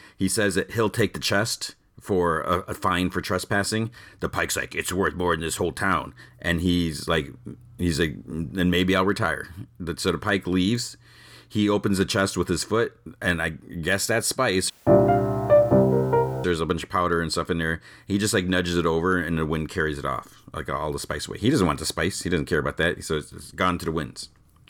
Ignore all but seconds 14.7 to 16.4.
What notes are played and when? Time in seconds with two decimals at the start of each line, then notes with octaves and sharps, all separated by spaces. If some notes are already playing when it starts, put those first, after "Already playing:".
14.87 C2 A#2 G3 D4 D5
15.08 F5
15.50 D5
15.71 C2 C3 G3 D5
15.92 A#4
16.13 A#4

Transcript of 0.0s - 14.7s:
he says that he'll take the chest for a, a, fine for trespassing. The Pike's like, it's worth more than this whole town, and he's like, he's like, then maybe I'll retire. So the Pike leaves. He opens the chest with his foot, and I guess that's spice.